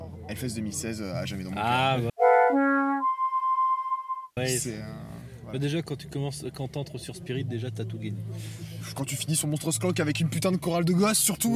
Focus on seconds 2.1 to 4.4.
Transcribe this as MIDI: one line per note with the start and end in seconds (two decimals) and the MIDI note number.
2.19 2.49 69
2.19 2.49 71
2.19 2.49 77
2.19 2.49 78
2.51 2.99 61
3.01 4.23 84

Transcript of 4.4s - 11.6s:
ouais. C'est, euh, Bah, déjà quand tu commences, quand t'entres sur Spirit, déjà t'as tout gagné. quand tu finis sur Monstrous Clock avec une putain de chorale de gosse surtout.